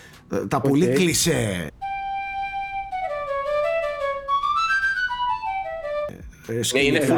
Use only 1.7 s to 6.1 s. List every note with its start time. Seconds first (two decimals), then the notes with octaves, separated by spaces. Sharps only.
1.82 G5
2.92 F#5
3.03 E5
3.09 D5
3.27 C#5
3.45 D5
3.63 E5
3.82 D5
4.00 C#5
4.28 C#6
4.42 D6
4.55 E6
4.69 G6
4.82 G6
4.95 F#6
5.10 B5
5.28 A5
5.46 G5
5.64 E5
5.83 D5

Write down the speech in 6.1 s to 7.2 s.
ε, Ναι, είναι σκηνικά.